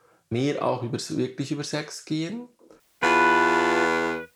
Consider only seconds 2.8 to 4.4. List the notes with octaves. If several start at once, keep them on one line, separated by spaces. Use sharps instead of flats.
E2 F4 B4 A5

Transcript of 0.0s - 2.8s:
mehr auch über, wirklich über Sex gehen,